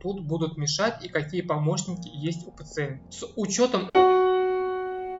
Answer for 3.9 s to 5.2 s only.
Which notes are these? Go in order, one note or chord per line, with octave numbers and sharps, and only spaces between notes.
F#4 F#5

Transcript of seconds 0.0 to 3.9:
тут будут мешать и какие помощники есть у пациента. С учетом